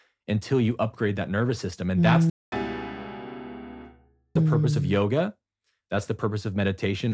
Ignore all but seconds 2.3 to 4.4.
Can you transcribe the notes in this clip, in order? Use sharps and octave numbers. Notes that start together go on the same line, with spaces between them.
C#2 B2 G3 E4 G#5 A6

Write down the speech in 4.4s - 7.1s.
the purpose of mm. yoga. That's the purpose of meditation.